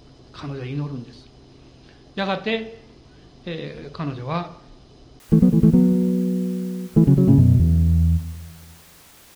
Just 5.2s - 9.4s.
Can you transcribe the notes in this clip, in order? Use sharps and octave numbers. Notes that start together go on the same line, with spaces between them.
E3 A3
F#3 B3
E3 A3
E3 A3
F#3 B3
E3 A3
C#3 F#3
C#3 F#3
A2 C#3
F#2 B2
E2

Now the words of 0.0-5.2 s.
彼女は祈るんです。やがて、えー、彼女は、